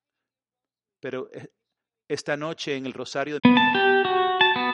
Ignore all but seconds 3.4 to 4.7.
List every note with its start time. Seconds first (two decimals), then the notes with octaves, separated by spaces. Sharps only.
3.45 B3
3.57 A5
3.75 G4
4.05 F#4
4.41 A5
4.56 B3